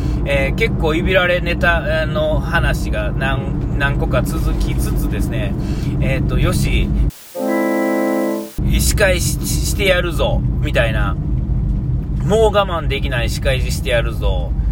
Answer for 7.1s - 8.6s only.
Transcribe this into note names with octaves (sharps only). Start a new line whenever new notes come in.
D3 F3 G#3 C4 E4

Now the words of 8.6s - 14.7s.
仕返ししてやるぞ、みたいな。もう我慢できない仕返ししてやるぞ。